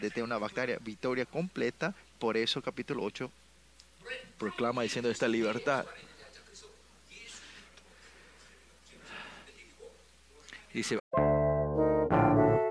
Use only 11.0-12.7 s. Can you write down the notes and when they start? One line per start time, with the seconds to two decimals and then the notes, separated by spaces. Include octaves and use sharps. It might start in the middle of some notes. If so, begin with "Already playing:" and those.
11.13 D2 C5 E5
11.75 D#4 A#4
12.10 A#1 A2 D3 D4 F4 G5
12.33 F#4 A4 E5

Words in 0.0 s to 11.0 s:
de tener una victoria completa. Por eso capítulo 8 proclama diciendo esta libertad. Dice,